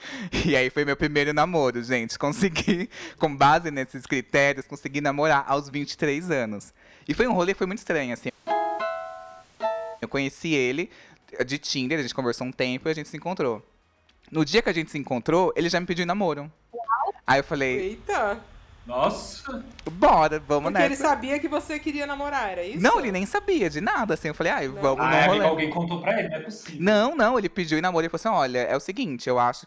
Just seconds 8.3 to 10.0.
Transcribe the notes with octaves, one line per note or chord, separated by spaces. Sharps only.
E4 F4 G#4 G#5
E5 F#5 C6
A#4 E5 A5